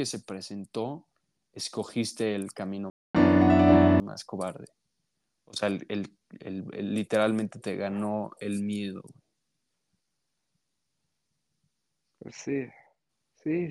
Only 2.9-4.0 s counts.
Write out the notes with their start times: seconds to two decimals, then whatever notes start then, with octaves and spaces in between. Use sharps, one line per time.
3.15 F#2 E3 B3 D4
3.41 F#5
3.50 E5
3.59 D5 F#5
3.68 F#2 E3 B3 D4